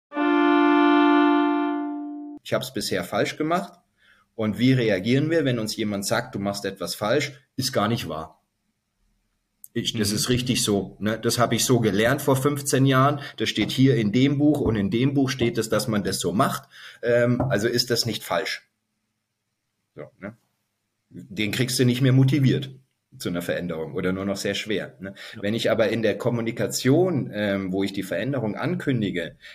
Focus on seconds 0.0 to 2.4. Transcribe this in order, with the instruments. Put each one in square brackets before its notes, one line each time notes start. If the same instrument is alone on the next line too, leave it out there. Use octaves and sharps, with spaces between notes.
[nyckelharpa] D4 F4